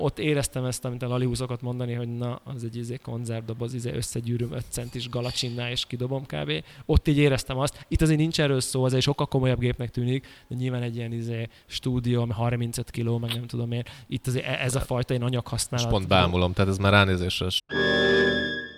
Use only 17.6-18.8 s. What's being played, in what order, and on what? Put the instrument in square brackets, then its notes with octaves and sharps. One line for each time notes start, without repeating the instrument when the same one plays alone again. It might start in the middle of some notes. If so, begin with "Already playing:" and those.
[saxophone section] D#2 [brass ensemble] B2 D3 G3 [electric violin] G#6 A6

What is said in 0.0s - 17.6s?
ott éreztem ezt, amit a Lali húzokat mondani, hogy na, az egy izé konzervdoboz, izé összegyűröm 5 centis galacsinnál, és kidobom kb. Ott így éreztem azt. Itt azért nincs erről szó, ez egy sokkal komolyabb gépnek tűnik, de nyilván egy ilyen izé stúdió, ami 35 kiló, meg nem tudom én. Itt azért e- ez a fajta én anyag használat. És pont bámulom, tehát ez már ránézésre